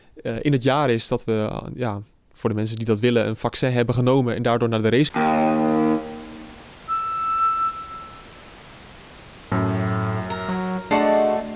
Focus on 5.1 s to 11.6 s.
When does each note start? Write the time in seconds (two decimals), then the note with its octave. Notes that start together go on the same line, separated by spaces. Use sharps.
5.16 D#2
6.89 E6
9.52 F#2 A2
10.30 A#4
10.49 F#3
10.91 G#3 A3 D4 F#4 D5 A5